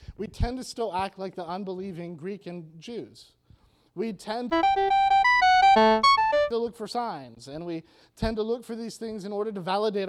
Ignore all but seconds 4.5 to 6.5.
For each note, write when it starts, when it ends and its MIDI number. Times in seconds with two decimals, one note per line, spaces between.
4.52 4.62 64
4.63 4.72 79
4.76 4.87 67
4.90 5.09 79
5.10 5.20 79
5.24 5.41 83
5.42 5.59 78
5.62 5.76 79
5.76 5.95 57
6.04 6.15 85
6.18 6.31 81
6.32 6.44 74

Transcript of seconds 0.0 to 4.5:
we tend to still act like the unbelieving Greek and Jews. We tend